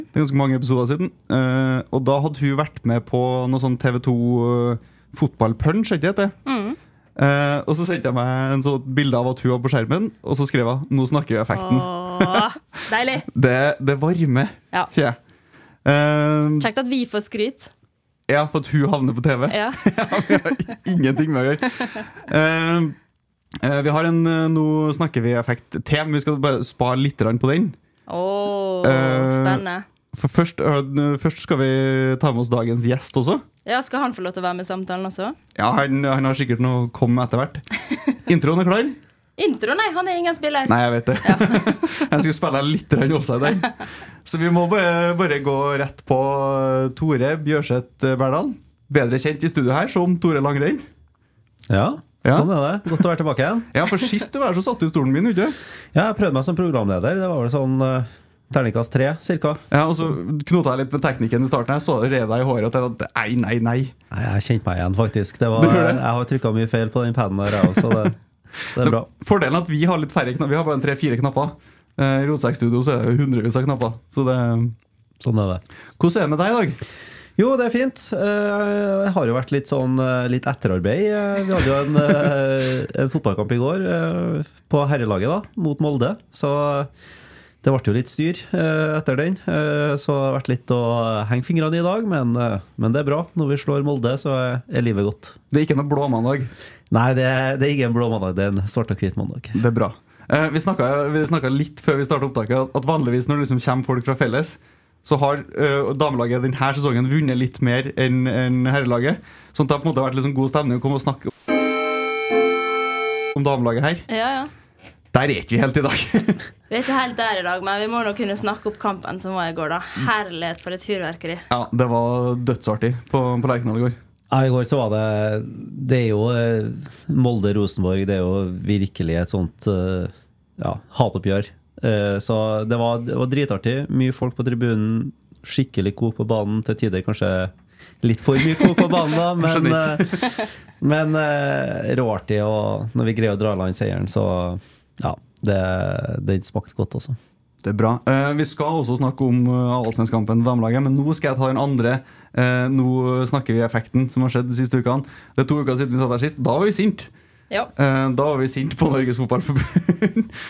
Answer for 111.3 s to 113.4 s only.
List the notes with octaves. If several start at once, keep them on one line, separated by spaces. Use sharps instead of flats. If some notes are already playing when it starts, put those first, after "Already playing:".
C4 D#4 G#4 A4 G5 E6
A3 C4 F4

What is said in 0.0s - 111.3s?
Det er ganske mange episoder siden. Eh, og da hadde hun vært med på noe sånn TV2 uh, fotballpunch, ikke det? Mm. Uh, og så sendte jeg meg en sånn bilde av at hun var på skjermen, og så skrev hun 'Nå snakker vi effekten'. Åh, deilig. Det, det varmer, Ja. sier jeg. Eh, Kjekt at vi får skryt. ja, for at hun havner på TV. Ja. vi har Ingenting med å gjøre. Eh, vi har en eh, Nå snakker vi effekt til, men vi skal bare spare litt på den. Åh, Eh, spennende. For først, først skal vi ta med oss dagens gjest også. Ja, Skal han få lov til å være med i samtalen også? Ja, Han, han har sikkert noe å komme med etter hvert. Introen er klar? Intro, nei. Han er ingen spiller. Nei, jeg vet det. jeg skulle spille litt offside der. Så vi må bare, bare gå rett på Tore Bjørseth Berdal. Bedre kjent i studio her som Tore Langrenn. Ja, Ja. sånn er det. Godt å være tilbake igjen. Ja, for sist du var her, så satt du i stolen min, ikke Ja, jeg prøvde meg som programleder. Det var vel sånn uh, terningkast tre, cirka. Ja, og så knota jeg litt med teknikken i starten. Jeg så det red deg i håret og tenkte nei, nei, nei. Nei, jeg kjente meg igjen, faktisk. Det var, Du det? Jeg har trykka mye feil på den paden her, jeg også. Det, det er bra. Fordelen er at vi har litt færre knapper. Vi har bare tre-fire knapper. Eh, I Rotsekk Studio så er det hundrevis av knapper. Så det Sånn er det. Hvordan er det med deg i dag? Jo, det er fint. Jeg har jo vært litt sånn eh, litt etterarbeid. Eh, Vi hadde jo en, eh, en fotballkamp i går eh, på herrelaget, da, mot Molde. Så det ble jo litt styr eh, etter den. Eh, Så det har vært litt å henge fingrene i i dag, men, eh, men det er bra. Når vi slår Molde, så er- livet godt. Det er ikke noe blåmandag. Nei, det, det er ikke en blå mandag, det er en svart og hvit mandag. Det er bra. Eh, vi snakka litt før vi starta opptaket at vanligvis når det liksom kommer folk fra felles, så har uh, damelaget denne sesongen vunnet litt mer enn en herrelaget. Sånn at det har på en måte vært liksom god stemning å komme og snakke